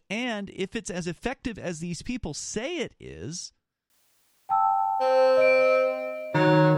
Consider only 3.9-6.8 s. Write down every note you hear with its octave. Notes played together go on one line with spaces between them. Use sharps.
G5 A5 E6
C4
D#5 D7
D#3 F#3 A#5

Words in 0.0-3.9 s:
And if it's as effective as these people say it is,